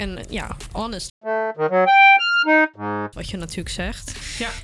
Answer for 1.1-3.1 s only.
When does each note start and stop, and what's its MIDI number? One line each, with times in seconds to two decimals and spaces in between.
1.24 1.50 57
1.57 1.66 51
1.70 1.84 54
1.87 2.16 79
2.19 2.42 89
2.46 2.64 63
2.76 3.06 44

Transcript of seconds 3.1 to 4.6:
wat je natuurlijk zegt. Ja.